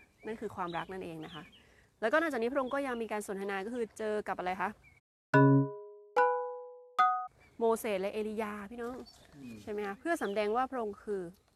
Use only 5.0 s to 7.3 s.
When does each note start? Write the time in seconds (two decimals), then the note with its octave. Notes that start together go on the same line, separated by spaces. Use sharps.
5.34 C#3 G#4 D#5 B5 F#6
6.16 B4 G#5 B5 F#6
6.99 F#5 D#6 F#6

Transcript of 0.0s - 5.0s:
นั่นคือความรักนั่นเองนะคะแล้วก็นอกจากนี้พระองค์ก็ยังมีการสนทนาก็คือเจอกับอะไรคะ